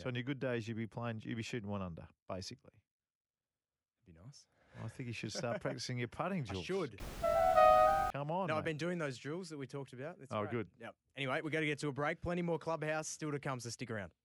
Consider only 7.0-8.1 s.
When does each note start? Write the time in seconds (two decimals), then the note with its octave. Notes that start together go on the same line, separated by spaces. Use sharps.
7.24 D#5 E5
7.34 G5
7.39 F#5
7.55 D#5 F#5
7.87 G5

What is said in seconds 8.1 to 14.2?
Come on. no, mate. I've been doing those drills that we talked about. That's Oh, great. good. Yep. Anyway, we got to get to a break. Plenty more clubhouse still to come, so stick around.